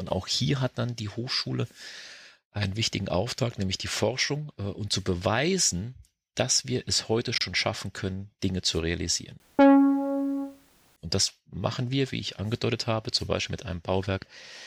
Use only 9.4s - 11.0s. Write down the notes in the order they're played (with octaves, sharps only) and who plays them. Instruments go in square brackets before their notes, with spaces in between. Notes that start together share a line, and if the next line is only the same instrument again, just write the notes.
[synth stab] C#4